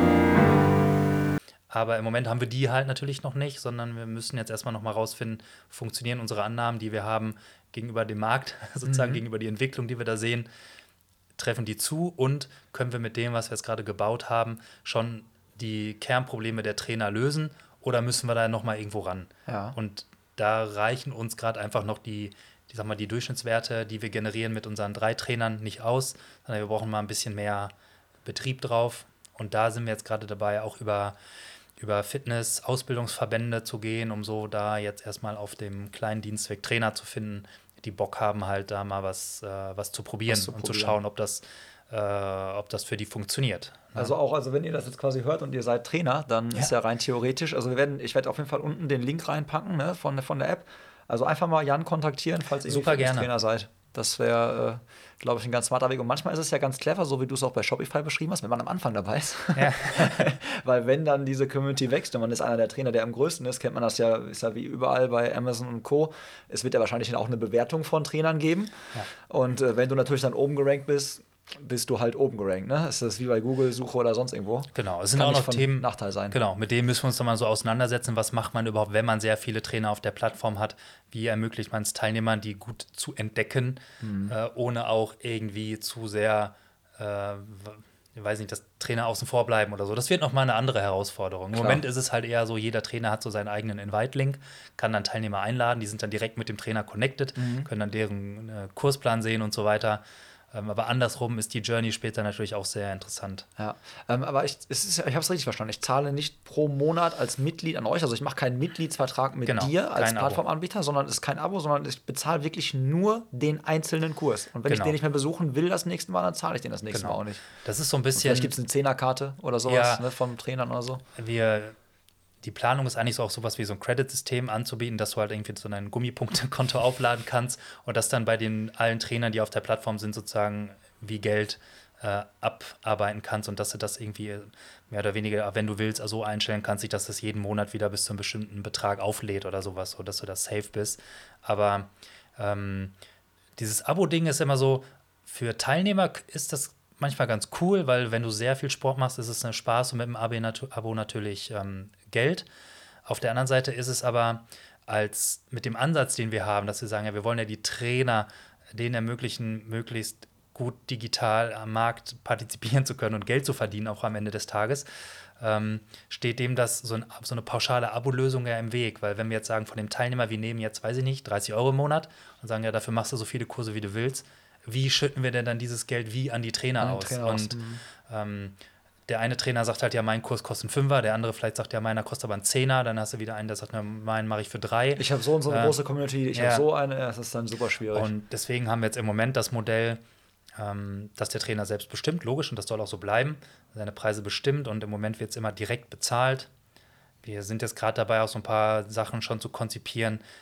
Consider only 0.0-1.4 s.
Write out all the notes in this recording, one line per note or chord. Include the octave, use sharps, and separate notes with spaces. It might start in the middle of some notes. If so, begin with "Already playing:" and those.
Already playing: F2 E3 A#3 D4 F4
G2 D3 G3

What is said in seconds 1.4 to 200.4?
Aber im Moment haben wir die halt natürlich noch nicht, sondern wir müssen jetzt erstmal noch mal rausfinden, funktionieren unsere Annahmen, die wir haben gegenüber dem Markt, sozusagen gegenüber die Entwicklung, die wir da sehen, treffen die zu und können wir mit dem, was wir jetzt gerade gebaut haben, schon die Kernprobleme der Trainer lösen oder müssen wir da noch mal irgendwo ran? Ja. Und da reichen uns gerade einfach noch die, die, sag mal, die Durchschnittswerte, die wir generieren mit unseren drei Trainern, nicht aus, sondern wir brauchen mal ein bisschen mehr Betrieb drauf. Und da sind wir jetzt gerade dabei, auch über, über Fitness-Ausbildungsverbände zu gehen, um so da jetzt erstmal auf dem kleinen Dienstweg Trainer zu finden, die Bock haben, halt da mal was, äh, was zu probieren Was zu und zu probieren. schauen, ob das, äh, ob das für die funktioniert. Also auch, also wenn ihr das jetzt quasi hört und ihr seid Trainer, dann ist ja rein theoretisch, also wir werden, ich werde auf jeden Fall unten den Link reinpacken ne, von, der- von der App. Also einfach mal Jan kontaktieren, falls ihr Super gerne. Trainer seid. Das wäre, äh, glaube ich, ein ganz smarter Weg. Und manchmal ist es ja ganz clever, so wie du es auch bei Shopify beschrieben hast, wenn man am Anfang dabei ist. Ja. Weil wenn dann diese Community wächst und man ist einer der Trainer, der am größten ist, kennt man das ja, ist ja wie überall bei Amazon und Co. Es wird ja wahrscheinlich auch eine Bewertung von Trainern geben. Ja. Und äh, wenn du natürlich dann oben gerankt bist, bist du halt oben gerankt. Ne? Ist wie bei Google-Suche oder sonst irgendwo. Genau, es sind Kann auch noch Themen. Nachteil sein. Genau, mit dem müssen wir uns dann mal so auseinandersetzen. Was macht man überhaupt, wenn man sehr viele Trainer auf der Plattform hat? Wie ermöglicht man es Teilnehmern, die gut zu entdecken, Mhm. äh, ohne auch irgendwie zu sehr, äh, ich weiß nicht, dass Trainer außen vor bleiben oder so. Das wird nochmal eine andere Herausforderung. Im Klar. Moment ist es halt eher so, jeder Trainer hat so seinen eigenen Invite-Link, kann dann Teilnehmer einladen, die sind dann direkt mit dem Trainer connected, Mhm. können dann deren äh, Kursplan sehen und so weiter. Ähm, aber andersrum ist die Journey später natürlich auch sehr interessant. Ja, ähm, aber ich, ist, ich habe es richtig verstanden. Ich zahle nicht pro Monat als Mitglied an euch. Also ich mache keinen Mitgliedsvertrag mit Genau, dir als. Plattformanbieter, sondern es ist kein Abo, sondern ich bezahle wirklich nur den einzelnen Kurs. Und wenn ich Genau. den nicht mehr besuchen will das nächste Mal, dann zahle ich den das nächste Genau. Mal auch nicht. Das ist so ein Vielleicht bisschen. gibt es eine Zehnerkarte oder sowas Ja. ne, vom Trainern oder so. wir, die Planung ist eigentlich so auch sowas wie so ein Credit-System anzubieten, dass du halt irgendwie so ein Gummipunktekonto aufladen kannst und das dann bei den allen Trainern, die auf der Plattform sind, sozusagen wie Geld äh, abarbeiten kannst und dass du das irgendwie mehr oder weniger, wenn du willst, so einstellen kannst, dass das jeden Monat wieder bis zu einem bestimmten Betrag auflädt oder sowas, so dass du das safe bist. Aber ähm, dieses Abo-Ding ist immer so, für Teilnehmer ist das manchmal ganz cool, weil wenn du sehr viel Sport machst, ist es ein Spaß und mit dem Abo, natürlich ähm, Geld. Auf der anderen Seite ist es aber als mit dem Ansatz, den wir haben, dass wir sagen, ja, wir wollen ja die Trainer denen ermöglichen, möglichst gut digital am Markt partizipieren zu können und Geld zu verdienen, auch am Ende des Tages, ähm, steht dem das so, ein, so eine pauschale Abo-Lösung ja im Weg. Weil wenn wir jetzt sagen, von dem Teilnehmer, wir nehmen jetzt, weiß ich nicht, 30 Euro im Monat und sagen, ja, dafür machst du so viele Kurse, wie du willst, wie schütten wir denn dann dieses Geld wie an die Trainer An aus? Trainer und mhm. ähm, der eine Trainer sagt halt, ja, mein Kurs kostet einen Fünfer, der andere vielleicht sagt, ja, meiner kostet aber einen Zehner, dann hast du wieder einen, der sagt, na, meinen mache ich für drei. Ich habe so und so eine Äh, große Community, ich ja. habe so eine, das ist dann super schwierig. Und deswegen haben wir jetzt im Moment das Modell, ähm, dass der Trainer selbst bestimmt, logisch, und das soll auch so bleiben, seine Preise bestimmt und im Moment wird es immer direkt bezahlt. Wir sind jetzt gerade dabei, auch so ein paar Sachen schon zu konzipieren,